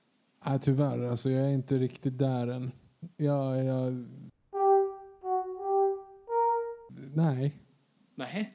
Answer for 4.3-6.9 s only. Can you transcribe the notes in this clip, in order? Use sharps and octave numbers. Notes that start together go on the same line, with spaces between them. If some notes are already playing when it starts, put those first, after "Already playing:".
G4
F#4
G4
A#4